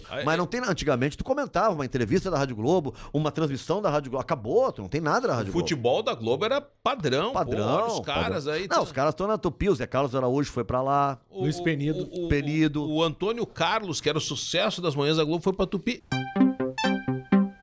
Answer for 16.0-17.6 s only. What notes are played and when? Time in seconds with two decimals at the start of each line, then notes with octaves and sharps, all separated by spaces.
16.12 C3 G5
16.36 G3 C4
16.60 C3
16.78 A5
16.84 G3 C4 G5
17.08 C3
17.32 G3 C4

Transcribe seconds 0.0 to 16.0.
Aí- Mas não tem. Antigamente tu comentava uma entrevista da Rádio Globo, uma transmissão da Rádio Globo. Acabou, tu não tem nada da O Rádio Globo. futebol da Globo era padrão. Padrão. pô, os caras padrão. aí. Não, os caras estão na Tupi. O Zé Carlos Araújo foi pra lá. O- Luiz o- Penido. O, o- Penido. O, Antônio Carlos, que era o sucesso das manhãs da Globo, foi pra Tupi.